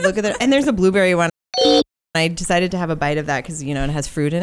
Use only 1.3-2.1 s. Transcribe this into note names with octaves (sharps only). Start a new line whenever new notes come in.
D4 A#4 C5 F#5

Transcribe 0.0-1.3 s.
Look at that, and there's a blueberry one.